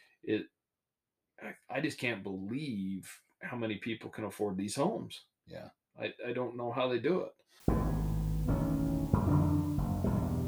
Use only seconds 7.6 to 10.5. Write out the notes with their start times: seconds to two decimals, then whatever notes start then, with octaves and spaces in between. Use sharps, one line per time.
7.68 G#1 A2 B3
8.47 E1 A1 D#3 C#4
9.13 F#2
9.28 F2 D3 E3 D4
9.78 F#1
10.04 B1 E2 G2 G3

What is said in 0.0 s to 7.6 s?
it, I, I just can't believe how many people can afford these homes. Yeah. I, I don't know how they do it.